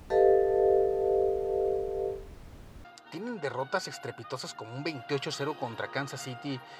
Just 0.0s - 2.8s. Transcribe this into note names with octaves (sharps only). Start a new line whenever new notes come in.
G4 A4 B4 D#5 F5 A5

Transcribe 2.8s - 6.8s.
tienen derrotas estrepitosas como un 28-0 contra Kansas City